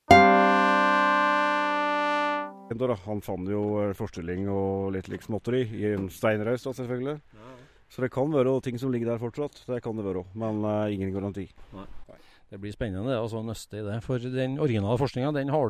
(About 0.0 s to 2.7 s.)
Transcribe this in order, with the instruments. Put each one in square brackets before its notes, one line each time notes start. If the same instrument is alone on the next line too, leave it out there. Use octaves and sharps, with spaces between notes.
[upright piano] G3 C4 [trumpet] D4 [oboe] C5 [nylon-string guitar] F5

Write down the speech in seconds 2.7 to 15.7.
den da, han fant jo eh, forstilling og litt lik småtteri i en steinraus, selvfølgelig. Så det kan være ting som ligger der fortsatt. Det kan det være òg, men uh, ingen garanti. Det blir spennende det, å nøste i det. For den originale forskninga den har